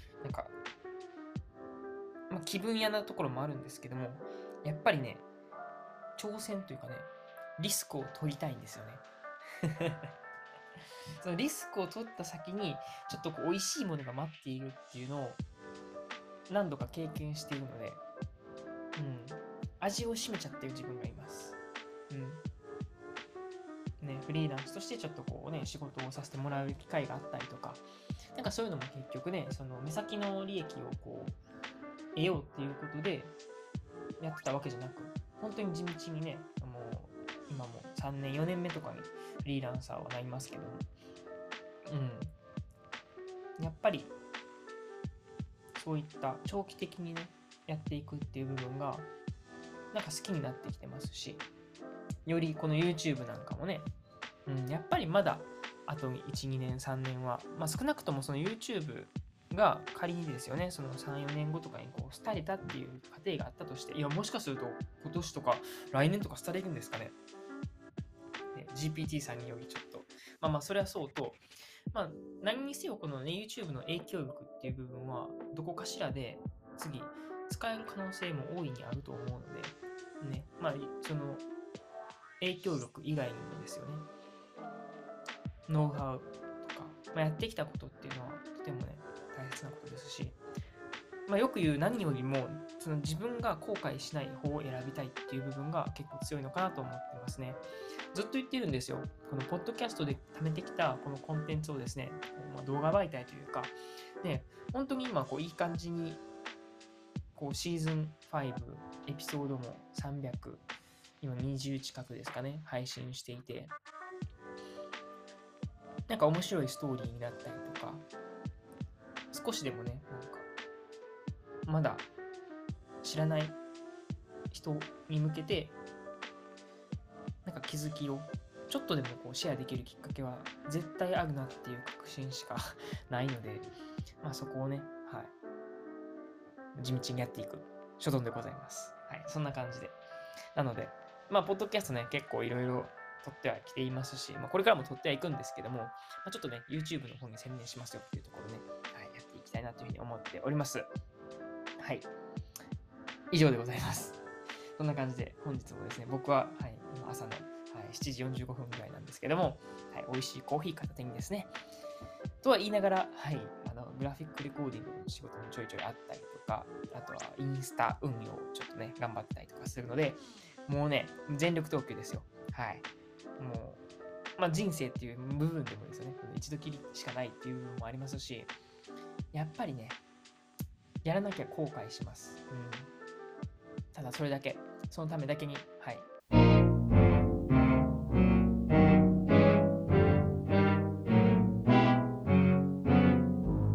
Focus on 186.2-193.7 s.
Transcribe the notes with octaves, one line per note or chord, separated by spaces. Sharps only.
A#1 A#2 F3 A#3 D#4
G1 F2 D3 F3
D2 C3 D#3
C2 A#2 F#3
G1 F#2 D#3 F#3
G2 E3 G#3 C#4
G1 F2 D3 G3
G2 D#3 G3
A#1 A2 F#3 A#3
B2 G#3 C4 E4 G4
F#2 C#3 F#3
F2 C#3 F#3 B3
G#1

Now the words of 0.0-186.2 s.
なんか、まあ、気分屋なところもあるんですけども、やっぱりね、挑戦というかね、リスクを取りたいんですよね。そのリスクを取った先に、ちょっとこう美味しいものが待っているっていうのを何度か経験しているので、うん、味を占めちゃってる自分がいます。うん。ね、フリーランスとしてちょっとこうね、仕事をさせてもらう機会があったりとか、なんかそういうのも結局ね、その目先の利益をこう、得ようっていうことでやってたわけじゃなく、本当に地道にね、もう 今も3年、4年目とかにフリーランサーはなりますけども、うん。やっぱり、そういった長期的にね、やっていくっていう部分が、なんか好きになってきてますし、よりこの YouTube なんかもね、うん、やっぱりまだ あと1、2年、3年は、まあ少なくともその YouTube が仮にですよね、その3、4年後とかにこう、廃れたっていう過程があったとして、いや、もしかすると 今年とか来年とか廃れるんですかね。ね GPT さんによりちょっと。まあまあ、それはそうと、まあ、何にせよこのね、YouTube の影響力っていう部分は、どこかしらで 次、使える可能性も大いにあると思うので、ね、まあ、その、影響力以外にもですよね。ノウハウとか、まあ、やってきたことっていうのはとてもね、大切なことですし、まあ、よく言う何よりもその自分が後悔しない方を選びたいっていう部分が結構強いのかなと思ってますね。ずっと言ってるんですよ。このポッドキャストで貯めてきたこのコンテンツをですね、まあ、動画媒体というか、ね、本当に今こういい感じに こうシーズン5 エピソードも300 今20近くですかね配信していて なんか面白いストーリーになったりとか少しでもねなんかまだ知らない人に向けてなんか気づきをちょっとでもこうシェアできるきっかけは絶対あるなっていう確信しかないので、まあ、そこをね、はい、地道にやっていく所存でございます。はい、そんな感じで。なので、まあ、ポッドキャストね、結構いろいろ撮ってはきていますし、まあ、これからも撮ってはいくんですけども、ま あ、ちょっとね、YouTube の方に専念しますよっていうところね、たいなというふうに思っております。はい。以上でございます。そんな感じで、本日もですね、僕は、はい、今朝の、はい、7時45分ぐらいなんですけども、はい、美味しいコーヒー片手にですね、とは言いながら、はい、あの、グラフィックレコーディングの仕事もちょいちょいあったりとか、あとはインスタ運用をちょっとね、頑張ったりとかするので、もうね、全力投球ですよ。はい。もう、まあ、人生っていう部分でもですよね、一度きりしかないっていう部分もありますし、やっぱりね、やらなきゃ後悔します。うん。ただそれだけ、そのためだけに、はい、